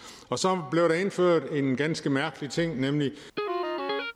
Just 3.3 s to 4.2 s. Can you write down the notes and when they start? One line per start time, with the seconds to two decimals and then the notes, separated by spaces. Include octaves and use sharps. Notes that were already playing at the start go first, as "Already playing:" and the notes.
3.38 G#4
3.47 F4 F#4
3.63 D#4 F4
3.78 C#4 F#4
3.89 G#4
3.99 A#4